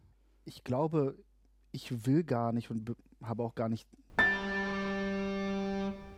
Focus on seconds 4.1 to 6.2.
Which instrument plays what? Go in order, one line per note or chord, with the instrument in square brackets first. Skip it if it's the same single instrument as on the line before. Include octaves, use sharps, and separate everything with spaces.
[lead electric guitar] G3 B5 [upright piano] A6